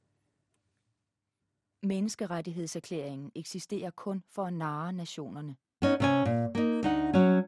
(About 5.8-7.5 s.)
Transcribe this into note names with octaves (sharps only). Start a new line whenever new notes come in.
B3 C#4 D#4
C3 C#4 G#5
A#2
A#3 D#4
D2 D#4 F#5
F#3 C#4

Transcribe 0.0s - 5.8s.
Menneskerettighedserklæringen eksisterer kun for at narre nationerne.